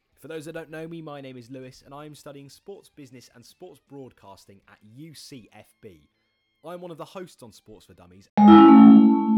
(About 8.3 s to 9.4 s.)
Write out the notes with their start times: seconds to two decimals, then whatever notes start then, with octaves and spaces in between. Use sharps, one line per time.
8.38 G#3
8.48 E4
8.58 C#4
8.68 A3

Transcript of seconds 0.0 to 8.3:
For those that don't know me, my name is Lewis, and I am studying sports business and sports broadcasting at UCFB. I'm one of the hosts on Sports for Dummies